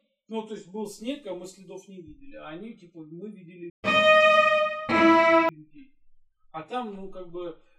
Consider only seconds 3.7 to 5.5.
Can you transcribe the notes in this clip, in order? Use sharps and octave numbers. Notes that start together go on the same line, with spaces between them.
D#5
E4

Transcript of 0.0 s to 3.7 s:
ну то есть был снег, а мы следов не видели, а они типа мы видели